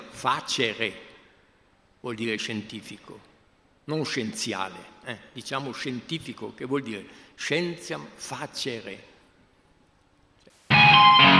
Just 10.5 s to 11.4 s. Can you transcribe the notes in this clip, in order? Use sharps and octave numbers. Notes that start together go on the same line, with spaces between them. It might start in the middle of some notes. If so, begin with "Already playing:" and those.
D2 G#5
C6
F#2 C#3